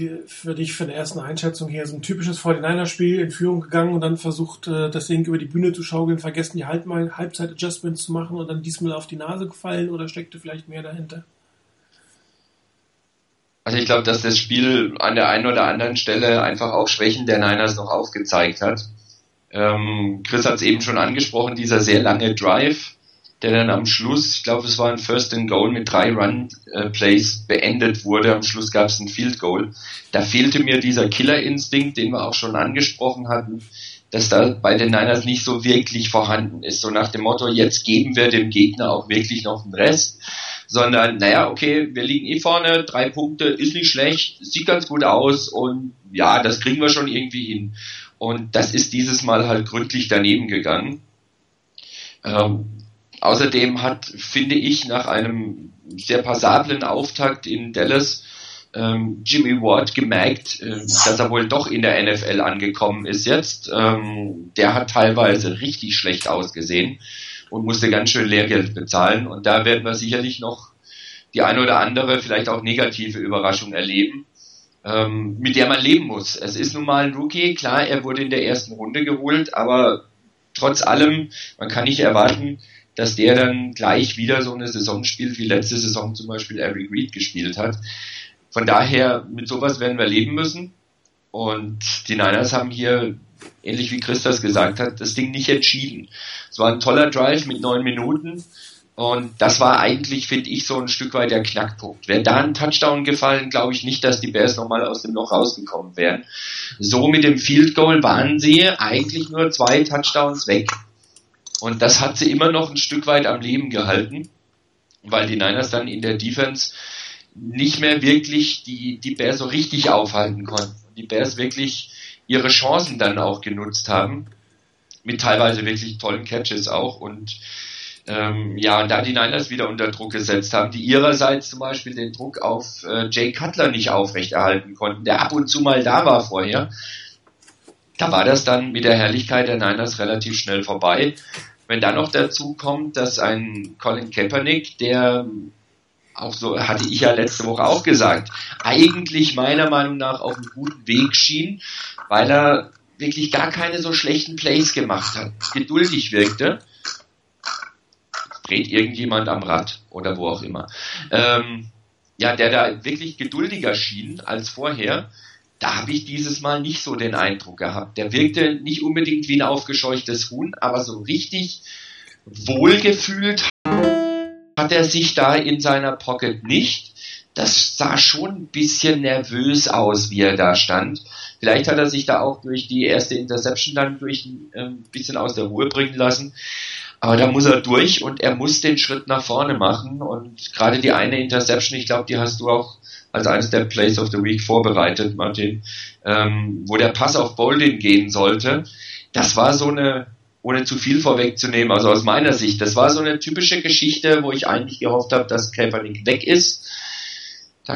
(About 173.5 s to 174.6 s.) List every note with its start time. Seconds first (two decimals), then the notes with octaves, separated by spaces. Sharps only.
173.65 D#3
173.71 G#3
173.77 F3
173.83 E4